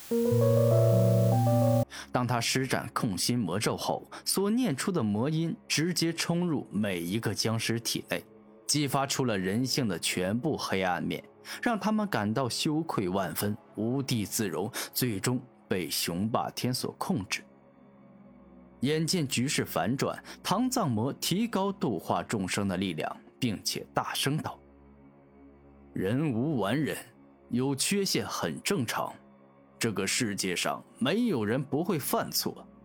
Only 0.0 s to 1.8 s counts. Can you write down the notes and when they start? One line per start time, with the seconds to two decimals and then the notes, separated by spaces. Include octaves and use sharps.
0.11 A#3 A#4
0.25 B4
0.31 A#2
0.41 C#5
0.51 A#2
0.57 D5
0.71 A#2 E5
0.92 F#3
1.12 A#2
1.32 B3 G5
1.47 D5
1.52 B3
1.62 C#5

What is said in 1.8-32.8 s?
当他施展控心魔咒后，所念出的魔音直接冲入每一个僵尸体内，激发出了人性的全部黑暗面，让他们感到羞愧万分，无地自容，最终被雄霸天所控制。眼见局势反转，唐藏魔提高度化众生的力量，并且大声道：“人无完人，有缺陷很正常。”这个世界上没有人不会犯错，